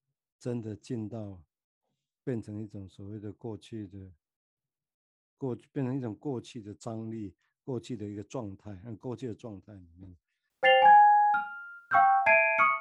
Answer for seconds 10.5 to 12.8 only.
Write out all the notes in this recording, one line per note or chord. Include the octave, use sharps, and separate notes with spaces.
C5 G5 A6 C7 F7 G7
G#5 G#6
F6
F5 G5 C#6 E6 F6 G6
E5 A5 G#6 C7 D7 D#7
C#6 D#6 F6 C#7